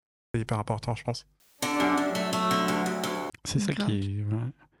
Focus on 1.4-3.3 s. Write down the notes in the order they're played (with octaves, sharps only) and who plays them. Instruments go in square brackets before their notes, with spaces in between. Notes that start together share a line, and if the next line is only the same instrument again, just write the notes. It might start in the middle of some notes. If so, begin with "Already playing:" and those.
[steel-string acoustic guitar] D3 [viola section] D4
[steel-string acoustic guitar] F#2
F#2
[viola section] F#3 [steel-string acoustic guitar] A3
[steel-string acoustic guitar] A3
D3
D2
D2
D2